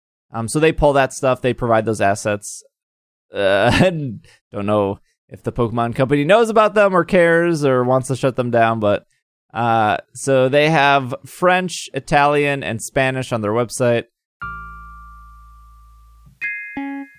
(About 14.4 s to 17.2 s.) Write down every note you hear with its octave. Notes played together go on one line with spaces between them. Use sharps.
A1 D6 F6
G#6 A#6 C7 D#7
C#4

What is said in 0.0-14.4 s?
Um, so they pull that stuff. They provide those assets. Uh, and don't know if the Pokemon company knows about them or cares or wants to shut them down, but uh, so they have French, Italian, and Spanish on their website.